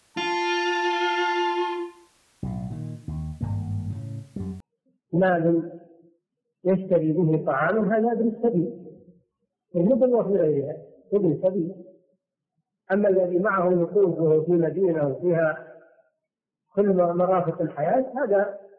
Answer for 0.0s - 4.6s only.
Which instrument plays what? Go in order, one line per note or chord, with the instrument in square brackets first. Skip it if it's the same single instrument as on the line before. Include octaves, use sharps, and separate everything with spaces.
[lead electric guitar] F4 [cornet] A5
[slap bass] B1 A2
A#2 D#3
D#2
G#1 G2 A#3
A2 C#3
F#2 G3